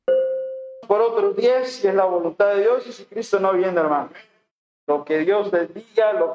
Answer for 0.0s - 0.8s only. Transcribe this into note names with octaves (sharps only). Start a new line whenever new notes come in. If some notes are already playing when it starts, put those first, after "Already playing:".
C5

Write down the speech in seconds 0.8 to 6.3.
por otros 10, que es la voluntad de Dios, y si Cristo no viene, hermano. Lo que Dios les diga, lo